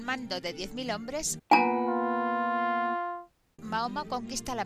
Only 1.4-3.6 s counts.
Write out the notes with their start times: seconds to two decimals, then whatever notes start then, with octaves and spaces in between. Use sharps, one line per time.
1.51 A#2 B3 G#5 A#5
1.88 F4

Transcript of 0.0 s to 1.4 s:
mando de 10.000 hombres,